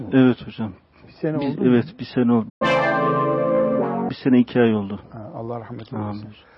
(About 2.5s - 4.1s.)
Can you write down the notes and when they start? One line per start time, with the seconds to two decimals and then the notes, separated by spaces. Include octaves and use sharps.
2.61 C#3 E3 A3 C4 C5 D5
3.77 C#3 F#3 A#3